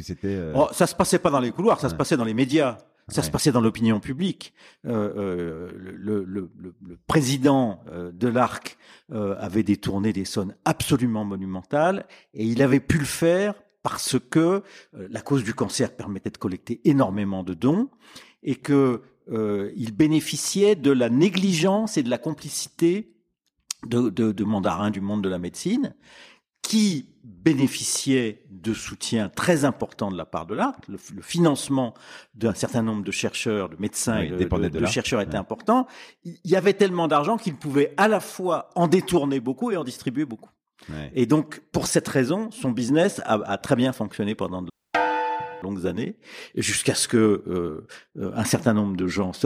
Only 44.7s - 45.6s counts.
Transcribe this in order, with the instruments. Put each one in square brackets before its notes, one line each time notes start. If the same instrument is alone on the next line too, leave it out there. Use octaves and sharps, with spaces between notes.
[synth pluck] D#4 [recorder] B4 [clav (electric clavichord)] F5 G5 [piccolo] A5